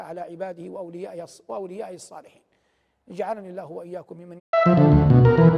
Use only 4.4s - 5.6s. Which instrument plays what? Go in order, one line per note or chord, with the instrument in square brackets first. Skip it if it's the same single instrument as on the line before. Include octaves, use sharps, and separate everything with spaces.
[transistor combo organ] E5
F3
D3
D2
B2
A#4
E3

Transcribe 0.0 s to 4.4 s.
على عباده واوليائه واوليائه الصالحين. جعلني الله وإياكم ممن